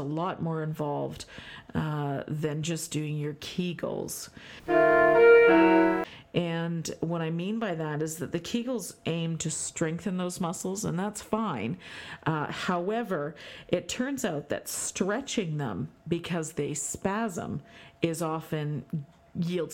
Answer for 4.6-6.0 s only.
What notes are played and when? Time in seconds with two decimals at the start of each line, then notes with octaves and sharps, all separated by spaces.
4.68 D#3 A3 F4
5.15 A#4
5.47 F#3 E4